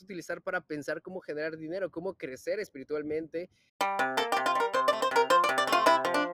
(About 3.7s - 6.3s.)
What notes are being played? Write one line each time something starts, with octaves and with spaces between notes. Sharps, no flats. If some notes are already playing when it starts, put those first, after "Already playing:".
G3
C3
A#3 A4
G4
C3
F4
G3 A#4
C3 C5
D5
A3
C5
C3 A#4
F3 C5
D5
C3
D5
A3
F4
C3 E4
F3
D4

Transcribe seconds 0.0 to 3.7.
utilizar para pensar cómo generar dinero, cómo crecer espiritualmente